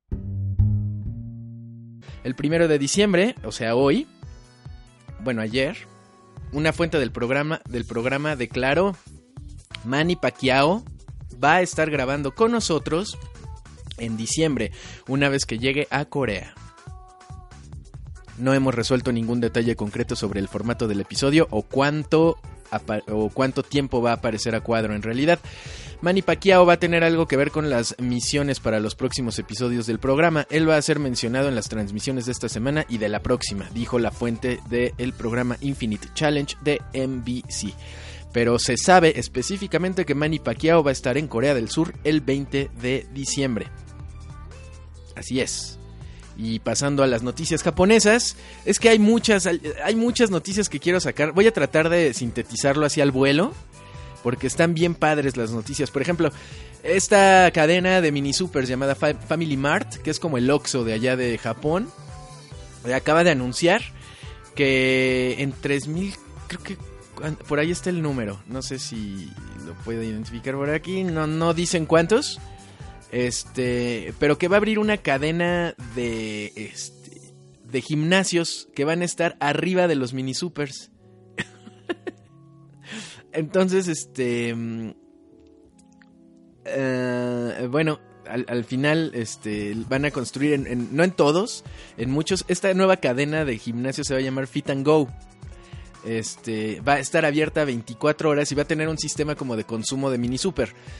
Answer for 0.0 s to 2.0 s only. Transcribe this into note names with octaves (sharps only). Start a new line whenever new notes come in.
G2
G#2
A#2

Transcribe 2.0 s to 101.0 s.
el primero de diciembre, o sea, hoy. Bueno, ayer. Una fuente del programa, del programa declaró: Manny Pacquiao va a estar grabando con nosotros en diciembre, una vez que llegue a Corea. No hemos resuelto ningún detalle concreto sobre el formato del episodio o cuánto o cuánto tiempo va a aparecer a cuadro en realidad. Manny Pacquiao va a tener algo que ver con las misiones para los próximos episodios del programa. Él va a ser mencionado en las transmisiones de esta semana y de la próxima, dijo la fuente del programa Infinite Challenge de NBC. Pero se sabe específicamente que Manny Pacquiao va a estar en Corea del Sur el 20 de diciembre. Así es. Y pasando a las noticias japonesas, es que hay muchas, hay muchas noticias que quiero sacar. Voy a tratar de sintetizarlo hacia el vuelo, porque están bien padres las noticias. Por ejemplo, esta cadena de mini supers llamada Fa- Family Mart, que es como el Oxxo de allá de Japón, eh, acaba de anunciar que en 3000, creo que por ahí está el número, no sé si lo puedo identificar por aquí, no, no dicen cuántos. Este, pero que va a abrir una cadena de este de gimnasios que van a estar arriba de los mini supers. Entonces, este mm, eh, bueno, al, al final este van a construir en, no en todos, en muchos esta nueva cadena de gimnasios se va a llamar Fit and Go. Este va a estar abierta 24 horas y va a tener un sistema como de consumo de mini super.